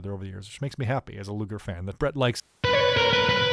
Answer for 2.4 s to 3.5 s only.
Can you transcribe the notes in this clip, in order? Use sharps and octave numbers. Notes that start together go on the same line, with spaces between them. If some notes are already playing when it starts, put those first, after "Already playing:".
B4
C#5
B4
A#4
B4
B4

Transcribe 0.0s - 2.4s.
other over the years, which makes me happy as a Luger fan that Bret likes